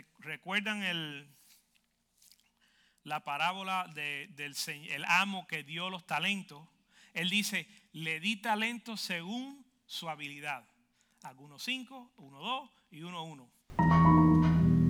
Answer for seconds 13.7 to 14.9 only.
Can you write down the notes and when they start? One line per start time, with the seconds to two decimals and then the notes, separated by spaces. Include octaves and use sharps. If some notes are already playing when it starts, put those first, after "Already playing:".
13.79 E2 A#5
13.91 C#6
14.04 D#3 A#3 B5
14.17 A#5
14.31 E2
14.57 B2 G3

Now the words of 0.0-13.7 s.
recuerdan el, la parábola del el amo que dio los talentos, él dice, le di talentos según su habilidad. Algunos cinco, uno dos y uno uno.